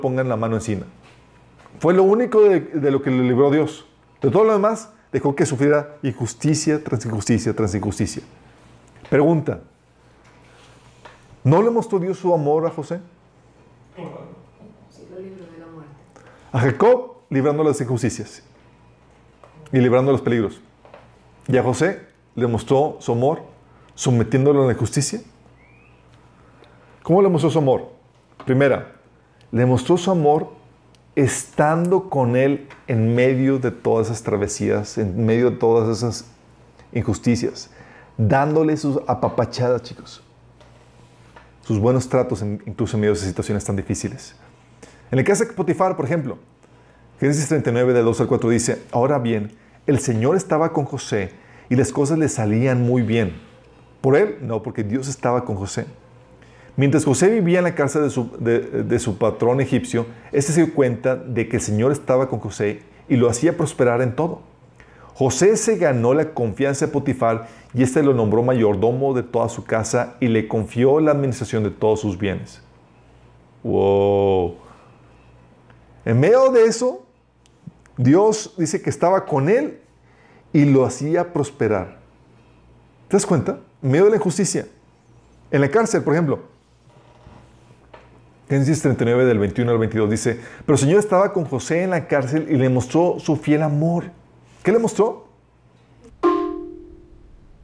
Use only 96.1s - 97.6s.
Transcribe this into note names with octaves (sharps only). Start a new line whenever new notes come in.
D#4 F4 G4 F5 C6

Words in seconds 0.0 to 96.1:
pongan la mano encima. Fue lo único de, de lo que le libró Dios. De todo lo demás, dejó que sufriera injusticia tras injusticia tras injusticia. Pregunta, ¿no le mostró Dios su amor a José? Sí, lo libró de la muerte. A Jacob librando las injusticias y librando los peligros. Y a José le mostró su amor sometiéndolo a la justicia. ¿Cómo le mostró su amor? Primera, le mostró su amor estando con él en medio de todas esas travesías, en medio de todas esas injusticias, dándole sus apapachadas, chicos. Sus buenos tratos, incluso en medio de situaciones tan difíciles. En el caso de Potifar, por ejemplo, Génesis 39, de 2 al 4 dice, ahora bien, el Señor estaba con José y las cosas le salían muy bien. ¿Por él? No, porque Dios estaba con José. Mientras José vivía en la cárcel de su, de, su patrón egipcio, éste se dio cuenta de que el Señor estaba con José y lo hacía prosperar en todo. José se ganó la confianza de Potifar y éste lo nombró mayordomo de toda su casa y le confió la administración de todos sus bienes. ¡Wow! En medio de eso, Dios dice que estaba con él y lo hacía prosperar. ¿Te das cuenta? En medio de la injusticia. En la cárcel, por ejemplo. Génesis 39 del 21 al 22 dice, pero el Señor estaba con José en la cárcel y le mostró su fiel amor. ¿Qué le mostró?